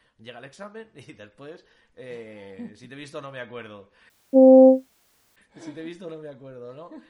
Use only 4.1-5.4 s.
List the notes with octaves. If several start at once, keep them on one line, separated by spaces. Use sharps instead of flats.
C4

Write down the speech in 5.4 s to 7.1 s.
si te he visto no me acuerdo, ¿no?